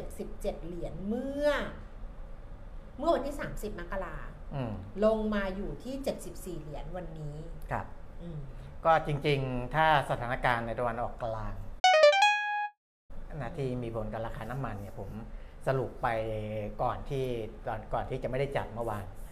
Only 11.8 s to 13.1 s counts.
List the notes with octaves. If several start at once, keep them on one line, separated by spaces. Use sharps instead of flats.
F#5
D#5
D5
G5
G#5